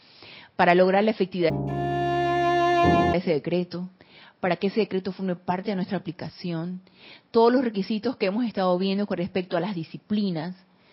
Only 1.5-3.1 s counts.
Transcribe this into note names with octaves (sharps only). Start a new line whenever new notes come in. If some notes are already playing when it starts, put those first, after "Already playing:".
Already playing: C#2 C#3 G3 D4
F4
F1 E2 E3 G3 C#4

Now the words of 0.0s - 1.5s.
para lograr la efectividad